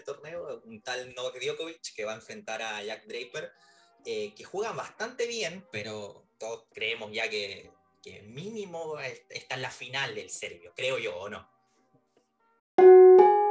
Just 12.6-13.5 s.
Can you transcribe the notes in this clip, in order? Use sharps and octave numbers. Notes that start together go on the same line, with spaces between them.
F#4 F#5
G#4 G#5